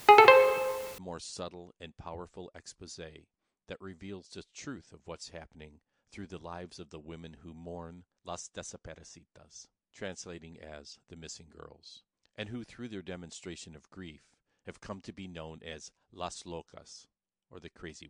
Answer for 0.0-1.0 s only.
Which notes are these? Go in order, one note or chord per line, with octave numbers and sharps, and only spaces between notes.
G#4
A4
C5